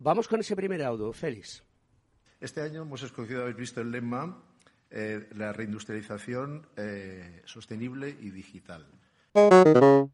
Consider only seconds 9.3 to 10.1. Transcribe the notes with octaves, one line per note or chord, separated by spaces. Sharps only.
G#3
F#3
D#3
B2
C#3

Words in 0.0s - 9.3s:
Vamos con ese primer audio, Félix. Este año hemos escogido, habéis visto el lema, eh, la reindustrialización eh, sostenible y digital.